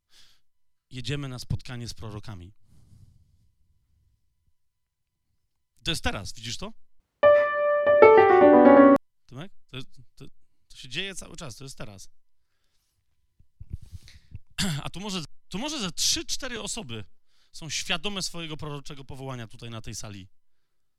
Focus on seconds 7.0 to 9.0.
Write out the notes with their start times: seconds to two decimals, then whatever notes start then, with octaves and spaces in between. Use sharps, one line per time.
7.23 D5
7.87 D5
8.02 A4
8.17 G4
8.30 F#4
8.41 D4
8.53 B3
8.65 C#4
8.77 C#4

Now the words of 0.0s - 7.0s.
jedziemy na spotkanie z prorokami. To jest teraz, widzisz to?